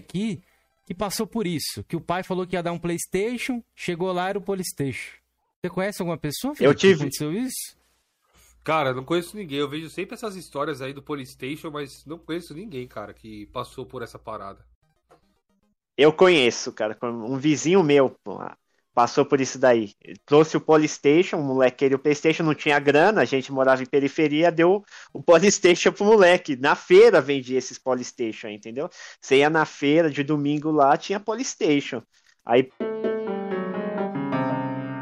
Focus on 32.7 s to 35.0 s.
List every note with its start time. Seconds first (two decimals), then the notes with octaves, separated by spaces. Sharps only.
32.80 A3
33.04 A3
33.27 G3
33.51 F#3
33.74 G#3
33.98 G3
34.15 C#3
34.32 C3
34.50 C3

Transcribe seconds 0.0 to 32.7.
aqui que passou por isso. Que o pai falou que ia dar um PlayStation, chegou lá era o Polystation. Você conhece alguma pessoa? Filho, eu tive. Que aconteceu isso? Cara, não conheço ninguém. Eu vejo sempre essas histórias aí do Polystation, mas não conheço ninguém, cara, que passou por essa parada. Eu conheço, cara. Um vizinho meu passou por isso daí. trouxe o Polystation, o moleque queria o Playstation, não tinha grana, a gente morava em periferia, deu o Polystation pro moleque. Na feira vendia esses Polystation, entendeu? Você ia na feira de domingo lá, tinha Polystation. Aí